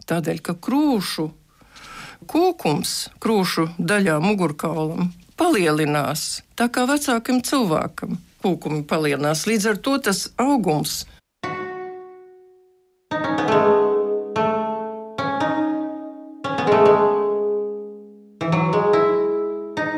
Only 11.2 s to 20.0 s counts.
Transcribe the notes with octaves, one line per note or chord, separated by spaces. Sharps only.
F#4
D#4
C#4
B3
G#3 A3
A3
C#4
D#4
C#4
B3
G#3 A3
G#3
E3
F#3
G#3
E4
D#4